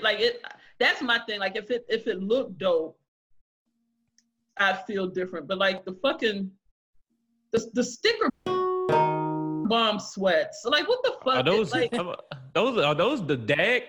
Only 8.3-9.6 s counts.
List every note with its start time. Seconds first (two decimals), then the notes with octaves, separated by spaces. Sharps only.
8.46 F#4
8.89 D#3 D#4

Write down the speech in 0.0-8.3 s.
Like it that's my thing. Like if it if it looked dope, I'd feel different. But like the fucking the, the sticker